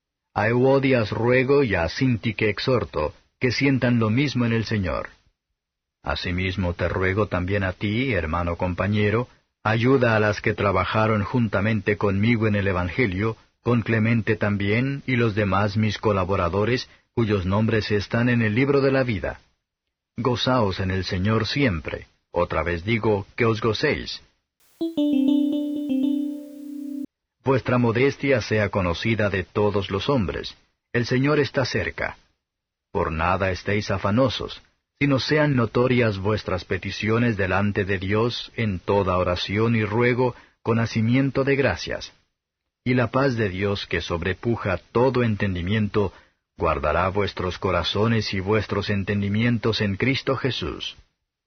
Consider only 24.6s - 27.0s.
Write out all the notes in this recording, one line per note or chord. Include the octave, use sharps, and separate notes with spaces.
E4
D4
C4
D4
D4
D4
C4
D4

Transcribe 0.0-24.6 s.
A Euodias ruego y a Sintique exhorto, que sientan lo mismo en el Señor. Asimismo te ruego también a ti, hermano compañero, ayuda a las que trabajaron juntamente conmigo en el Evangelio, con Clemente también y los demás mis colaboradores, cuyos nombres están en el libro de la vida. Gozaos en el Señor siempre. Otra vez digo, que os gocéis.